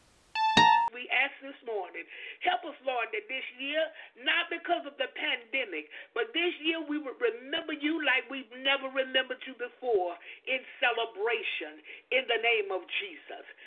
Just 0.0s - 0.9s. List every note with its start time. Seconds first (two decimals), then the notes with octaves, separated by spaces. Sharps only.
0.35 A5
0.57 A#5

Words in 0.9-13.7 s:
We ask this morning. Help us, Lord, that this year, not because of the pandemic, but this year we would remember you like we've never remembered you before in celebration in the name of Jesus.